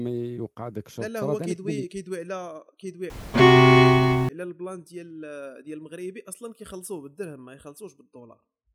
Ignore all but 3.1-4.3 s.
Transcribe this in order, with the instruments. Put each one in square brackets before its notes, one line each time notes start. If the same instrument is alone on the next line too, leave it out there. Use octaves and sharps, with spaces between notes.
[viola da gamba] C3 F#4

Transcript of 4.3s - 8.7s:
على ال plan ديال ديال المغربي أصلا كيخلصوه بالدرهم ما يخلصوش بالدولار.